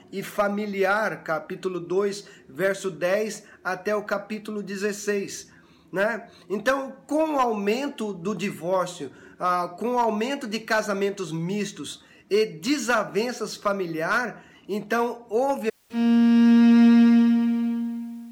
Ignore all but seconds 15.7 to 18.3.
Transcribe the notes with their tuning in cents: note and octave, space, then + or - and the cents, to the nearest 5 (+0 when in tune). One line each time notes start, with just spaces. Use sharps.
A#3 +5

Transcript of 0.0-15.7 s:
e familiar, capítulo 2, verso 10 até o capítulo 16. Né? Então, com o aumento do divórcio, uh, com o aumento de casamentos mistos e desavenças familiar, então houve